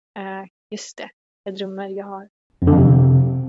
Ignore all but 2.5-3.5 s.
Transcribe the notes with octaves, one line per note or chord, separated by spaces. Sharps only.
F2
D3
F2
C3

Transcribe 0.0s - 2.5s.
Eh, just det, jag drömmer, jag har